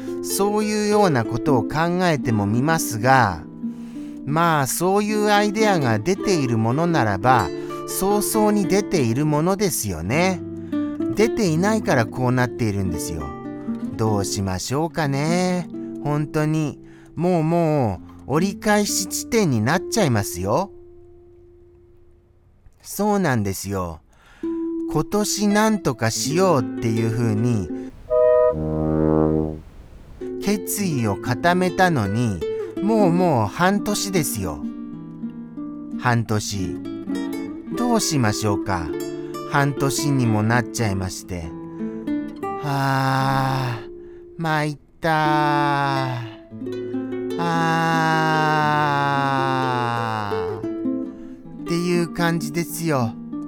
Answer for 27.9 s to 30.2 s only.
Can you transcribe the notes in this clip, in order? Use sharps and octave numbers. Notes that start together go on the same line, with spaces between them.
B4 D#5
D#2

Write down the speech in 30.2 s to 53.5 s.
決意を固めたのにもうもう半年ですよ。半年。どうしましょうか。半年にもなっちゃいまして。はあ、参ったあーっていう感じですよ。